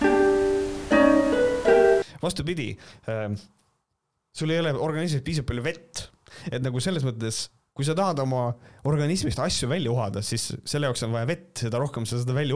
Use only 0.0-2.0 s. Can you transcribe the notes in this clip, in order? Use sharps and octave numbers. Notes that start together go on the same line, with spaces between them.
D4 G4
C#4 D#4 D5
B4
G4 A#4 E5